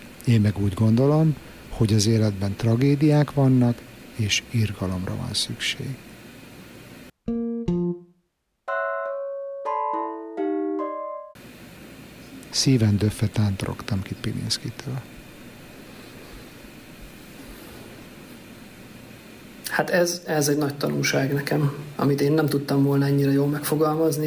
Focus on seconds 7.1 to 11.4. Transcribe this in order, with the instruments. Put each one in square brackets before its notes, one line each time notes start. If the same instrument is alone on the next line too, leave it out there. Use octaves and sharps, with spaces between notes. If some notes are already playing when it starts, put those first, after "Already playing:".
[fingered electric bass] A#3
F3
[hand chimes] C#5 E5 F#5 C6 E6 F#6
C#5
A4 D5 A5 B5 C6
E4 A4
D#4 G4 F5
D5 D#5 C6